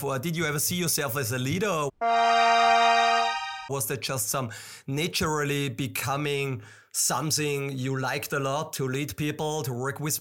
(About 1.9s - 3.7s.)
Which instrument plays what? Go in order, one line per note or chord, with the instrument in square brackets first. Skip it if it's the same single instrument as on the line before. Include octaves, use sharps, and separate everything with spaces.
[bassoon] A#3 [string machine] G5 A#5 D#6